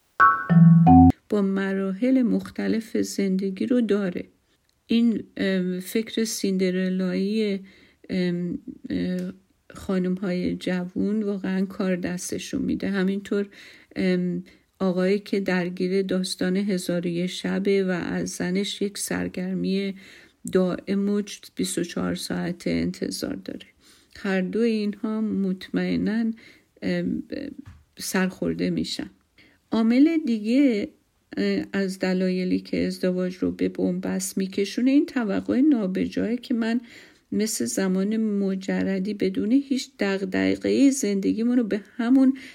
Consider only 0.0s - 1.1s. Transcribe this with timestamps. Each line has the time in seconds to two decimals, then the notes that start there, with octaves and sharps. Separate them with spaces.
0.20 C#6 E6 F#6 G6
0.50 E3 F#3
0.87 F2 C4 F#5